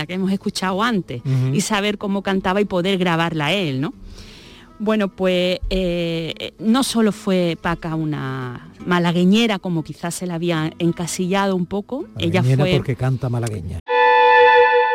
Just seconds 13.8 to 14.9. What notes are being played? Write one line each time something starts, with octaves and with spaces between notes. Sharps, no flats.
B4 A5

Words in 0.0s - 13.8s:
que hemos escuchado antes, y saber cómo cantaba y poder grabarla él, ¿no? Bueno, pues eh, no solo fue Paca una malagueñera, como quizás se la había encasillado un poco, ella fue... porque canta malagueña.